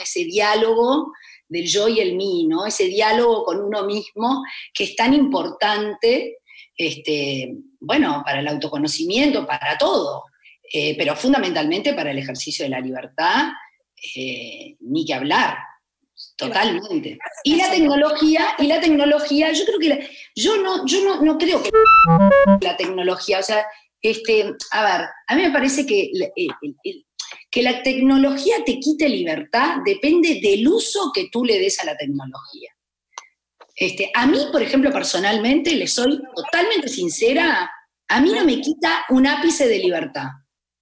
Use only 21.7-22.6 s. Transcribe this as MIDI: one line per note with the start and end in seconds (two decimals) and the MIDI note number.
21.74 21.84 69
21.85 22.06 88
22.06 22.17 52
22.19 22.29 55
22.31 22.44 73
22.46 22.54 55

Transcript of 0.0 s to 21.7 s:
Ese diálogo del yo y el mí, ¿no? Ese diálogo con uno mismo que es tan importante, este, bueno, para el autoconocimiento, para todo, eh, pero fundamentalmente para el ejercicio de la libertad, eh, ni que hablar, Totalmente. Y la tecnología, y la tecnología, yo creo que yo no, yo no, creo que